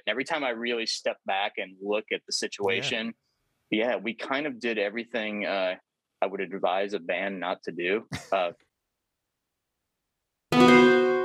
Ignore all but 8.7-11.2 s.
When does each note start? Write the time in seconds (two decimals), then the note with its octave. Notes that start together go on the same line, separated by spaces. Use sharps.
10.52 B3
10.60 F#4
10.68 C5